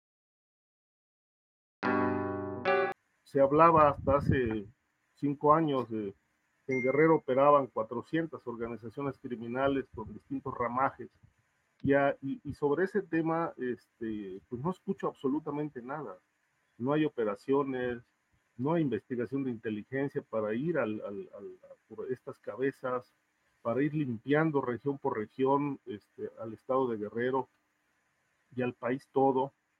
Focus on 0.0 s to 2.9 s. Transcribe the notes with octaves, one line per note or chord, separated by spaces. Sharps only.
G2 B2
F#3 G4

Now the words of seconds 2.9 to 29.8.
se hablaba hasta hace cinco años de en Guerrero operaban 400 organizaciones criminales con distintos ramajes. Y, y, sobre ese tema, este, pues no escucho absolutamente nada. No hay operaciones, no hay investigación de inteligencia para ir al, por estas cabezas, para ir limpiando región por región este, al estado de Guerrero y al país todo,